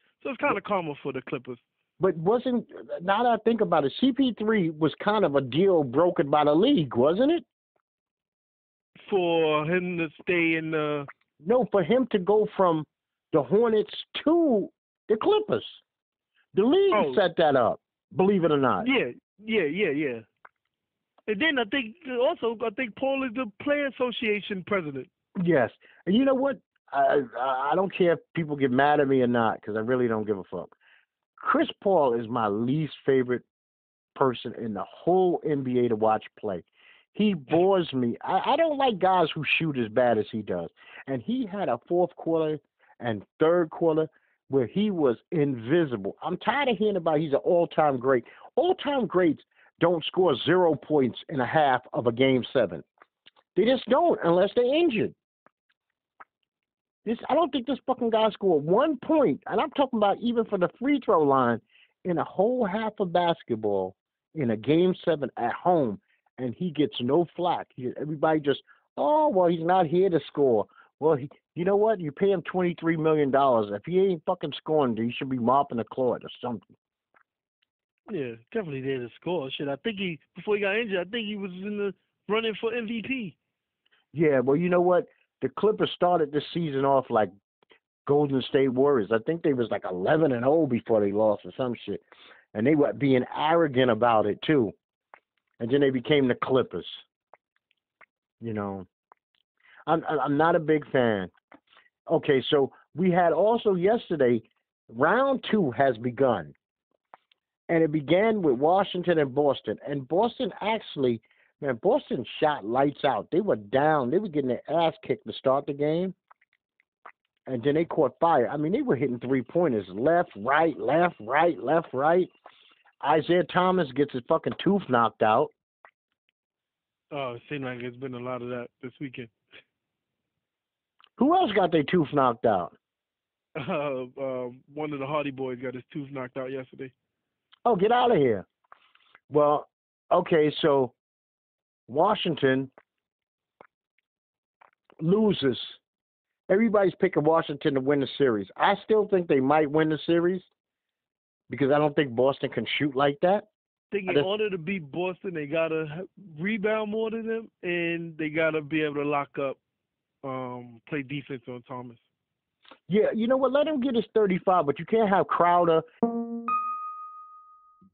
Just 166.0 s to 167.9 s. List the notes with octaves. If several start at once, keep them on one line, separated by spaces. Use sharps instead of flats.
A#3
D#6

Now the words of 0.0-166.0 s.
so it's kind of karma for the Clippers. but wasn't now that I think about it, CP3 was kind of a deal brokered by the league, wasn't it? For him to stay in the No, for him to go from the Hornets to the Clippers. The league Oh. set that up. Believe it or not. Yeah, yeah, yeah, yeah. And then I think also I think Paul is the player association president. Yes, and you know what? I I I don't care if people get mad at me or not because I really don't give a fuck. Chris Paul is my least favorite person in the whole NBA to watch play. He bores me. I, I don't like guys who shoot as bad as he does. And he had a fourth quarter and third quarter where he was invisible. I'm tired of hearing about he's an all-time great. All-time greats don't score zero points in a half of a game seven. They just don't unless they're injured. This I don't think this fucking guy scored one point, and I'm talking about even for the free throw line in a whole half of basketball in a game seven at home, and he gets no flack. He, everybody just, oh well, he's not here to score. Well, he, you know what? You pay him twenty three million dollars. If he ain't fucking scoring, he should be mopping the court or something. Yeah, definitely there to score. Shit, I think he before he got injured, I think he was in the running for MVP. Yeah, well, you know what? The Clippers started this season off like Golden State Warriors. I think they was like 11 and 0 before they lost or some shit, and they were being arrogant about it too. And then they became the Clippers. You know, I'm I'm not a big fan. Okay, so we had also yesterday. Round two has begun, and it began with Washington and Boston. And Boston actually Man, Boston shot lights out. They were down. They were getting their ass kicked to start the game. and then they caught fire. I mean, they were hitting three pointers left, right, left, right, left, right. Isaiah Thomas gets his fucking tooth knocked out. Oh, it seems like it's been a lot of that this weekend. Who else got their tooth knocked out? Uh, um, one of the Hardy boys got his tooth knocked out yesterday. Oh, get out of here. Well, okay, so Washington loses. Everybody's picking Washington to win the series. I still think they might win the series because I don't think Boston can shoot like that. I think I in just- order to beat Boston, they gotta rebound more than them, and they gotta be able to lock up, um, play defense on Thomas. Yeah, you know what? Let him get his 35, but you can't have Crowder